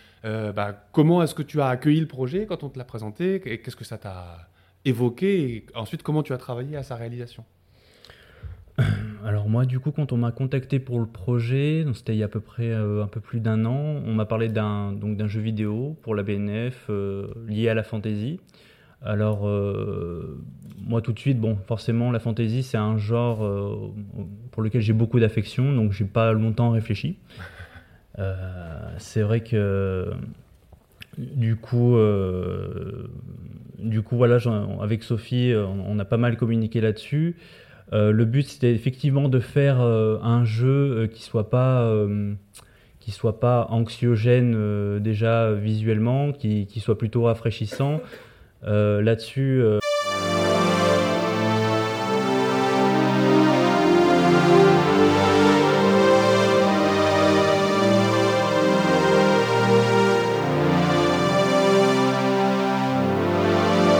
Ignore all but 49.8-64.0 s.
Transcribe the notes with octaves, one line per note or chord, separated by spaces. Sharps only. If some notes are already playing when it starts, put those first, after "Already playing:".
Already playing: D5
G2 F3 A3
C5
A2 A3 A4
C3 G3
G4
C3 G3 D#4
F4
F2 D3 F3 F4
G4
G2 D3 G3 A4
A#4
A2 G3 C5
D5
G2 D#3 G3 D#5
D5
A2 G3 D5
C5
F2 D#3 G3 C5
A#4
A#2 G3
A#4
F2 D3 F3
D5
C3 G3 D5
C3 G3
G2 F3 A3
D5